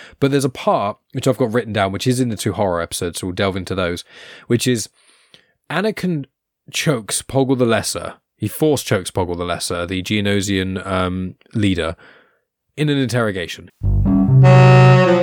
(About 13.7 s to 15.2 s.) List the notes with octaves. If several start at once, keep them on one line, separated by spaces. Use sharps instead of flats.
G1
G3 C#4
C3
F#3
F3